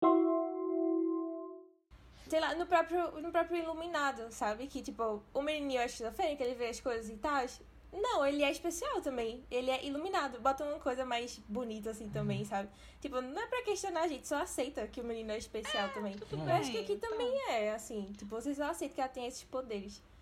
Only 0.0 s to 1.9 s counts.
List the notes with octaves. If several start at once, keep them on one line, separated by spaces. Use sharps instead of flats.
E4 F#4 E5 C6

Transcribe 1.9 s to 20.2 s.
Sei lá, no próprio, no próprio Iluminado, sabe? Que, tipo, o menininho é esquizofrênico, ele vê as coisas e tal. Não, ele é especial também. Ele é iluminado. Bota uma coisa mais bonita assim Uhum. também, sabe? Tipo, não é pra questionar a gente, só aceita que o menino é especial também. tudo Eu acho que aqui tá. também é, assim. Tipo, vocês só aceitam que ela tem esses poderes.